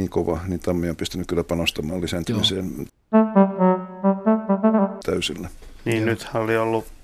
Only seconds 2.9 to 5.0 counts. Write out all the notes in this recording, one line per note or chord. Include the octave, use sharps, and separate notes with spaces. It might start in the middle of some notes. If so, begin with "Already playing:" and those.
A3
G3
F#3
G3
A3
G3
A3
A3
G3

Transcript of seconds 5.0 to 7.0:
täysillä. Niin, nyt oli ollut